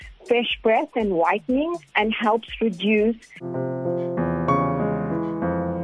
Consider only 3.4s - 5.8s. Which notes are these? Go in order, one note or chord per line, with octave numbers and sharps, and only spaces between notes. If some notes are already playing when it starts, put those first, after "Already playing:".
Already playing: C3 F3
C3
F3
E2
C#3 C#6
G#3
E3
F2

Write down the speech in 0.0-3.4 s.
fresh breath, and whitening, and helps reduce